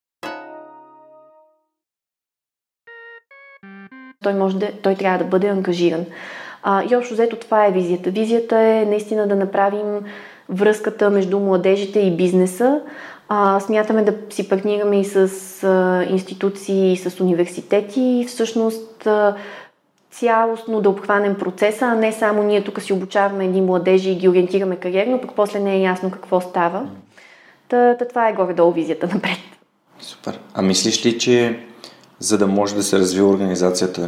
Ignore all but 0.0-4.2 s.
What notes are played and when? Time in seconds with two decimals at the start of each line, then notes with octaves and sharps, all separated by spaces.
0.23 C#3 D#4 F4 D#5 E5 F#5 A#5 D#6
2.87 A#4
3.31 C#5
3.63 G3
3.92 C4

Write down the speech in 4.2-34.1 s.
той, може да, той трябва да бъде ангажиран. А, и общо взето това е визията. Визията е наистина да направим връзката между младежите и бизнеса, а, смятаме да си партнираме и с а, институции, и с университети. Всъщност а, цялостно да обхванем процеса, а не само ние тук си обучаваме едни младежи и ги ориентираме кариерно, пък после не е ясно какво става. Та, та това е горе-долу визията напред. Супер. А мислиш ли, че за да може да се развива организацията